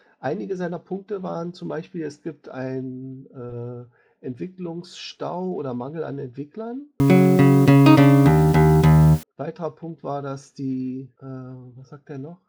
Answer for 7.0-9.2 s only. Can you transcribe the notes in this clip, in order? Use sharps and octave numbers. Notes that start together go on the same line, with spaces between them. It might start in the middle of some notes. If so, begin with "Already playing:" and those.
Already playing: C#3
F#3
C#3
C#3
D#4
C#3 D4
D#2
D#2
D#2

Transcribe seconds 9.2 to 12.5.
Weiterer Punkt war, dass die, äh, was sagt er noch?